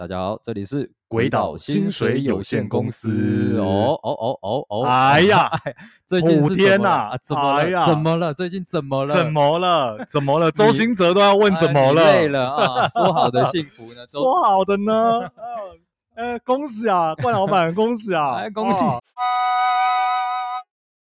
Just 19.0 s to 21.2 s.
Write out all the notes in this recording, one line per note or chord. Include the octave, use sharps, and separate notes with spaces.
F#5 B5 D#6